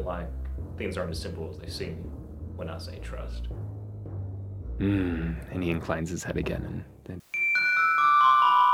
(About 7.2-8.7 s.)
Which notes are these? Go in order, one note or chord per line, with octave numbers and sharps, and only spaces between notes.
D7
F#6
E6
D6
C6
B5